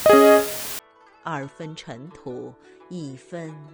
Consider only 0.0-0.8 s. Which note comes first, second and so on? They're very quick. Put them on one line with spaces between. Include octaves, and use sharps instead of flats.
D#5 G#4 C#4